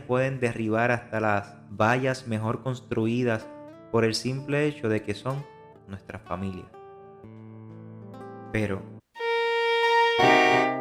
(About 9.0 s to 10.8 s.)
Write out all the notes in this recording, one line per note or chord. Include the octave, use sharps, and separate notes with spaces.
A#4
A#5
C3 D#4 F#4 G4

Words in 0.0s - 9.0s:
pueden derribar hasta las vallas mejor construidas por el simple hecho de que son nuestras familias. Pero,